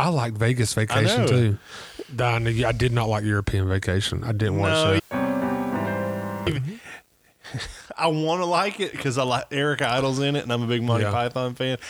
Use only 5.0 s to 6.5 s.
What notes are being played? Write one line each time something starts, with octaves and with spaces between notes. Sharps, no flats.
E2 C3 G3 C#5
E2 C3 G3
G#2 E3 G3
C5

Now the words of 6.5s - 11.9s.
even- I want to like it because I like Eric Idle's in it, and I'm a big Monty Yeah. Python fan.